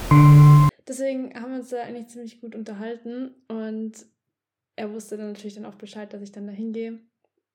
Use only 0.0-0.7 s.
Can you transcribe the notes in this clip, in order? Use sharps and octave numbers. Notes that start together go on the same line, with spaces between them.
D3 C6